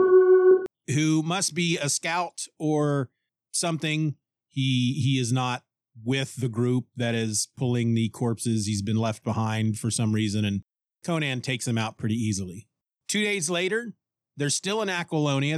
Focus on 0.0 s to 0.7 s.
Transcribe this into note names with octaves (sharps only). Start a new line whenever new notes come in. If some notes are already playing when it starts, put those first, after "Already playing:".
Already playing: F#4